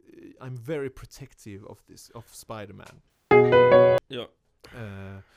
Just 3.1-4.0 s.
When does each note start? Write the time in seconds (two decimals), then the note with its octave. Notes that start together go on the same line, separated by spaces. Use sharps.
3.31 B2 G#4
3.52 B4
3.71 B2 C#5